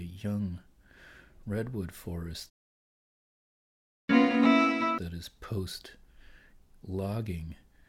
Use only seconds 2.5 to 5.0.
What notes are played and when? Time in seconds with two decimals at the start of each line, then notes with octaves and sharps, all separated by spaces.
4.09 A#3 B3 C#4 F4
4.42 E4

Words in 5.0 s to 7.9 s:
that is post logging,